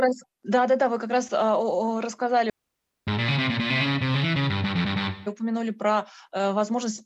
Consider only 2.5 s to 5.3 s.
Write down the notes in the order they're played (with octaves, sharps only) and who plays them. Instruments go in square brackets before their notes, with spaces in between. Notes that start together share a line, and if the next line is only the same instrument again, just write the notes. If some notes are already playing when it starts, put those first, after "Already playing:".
[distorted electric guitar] G#2
A#2
C#3
C3
A#2
A#2
C3
C#3
C3
C#3
E3
C#3
G2
G2
F2
G2
G2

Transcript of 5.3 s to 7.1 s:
упомянули про а, возможность